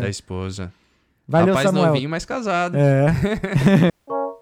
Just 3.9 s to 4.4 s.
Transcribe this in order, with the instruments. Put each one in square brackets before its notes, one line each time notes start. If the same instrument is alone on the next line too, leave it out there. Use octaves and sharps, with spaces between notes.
[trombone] C#4 [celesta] A#4 C#5 E5 A#5 C#6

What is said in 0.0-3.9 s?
Da esposa. Valeu, Rapaz Samuel. novinho, mas casado. É.